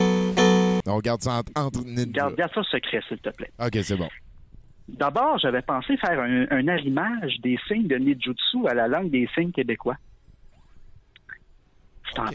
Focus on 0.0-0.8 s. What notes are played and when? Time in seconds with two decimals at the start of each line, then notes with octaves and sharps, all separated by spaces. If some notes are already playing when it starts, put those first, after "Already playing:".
Already playing: F#3 B3 F#4 A4
0.37 F#3 B3 F#4 A4